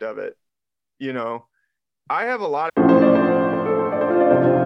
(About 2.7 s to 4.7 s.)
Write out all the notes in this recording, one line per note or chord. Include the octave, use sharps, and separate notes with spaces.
A1 A2 F3 C5
C5
D5
C5
C5
A4
C5
D5
C5
F4
D5
F1 F2 C3 C5
F4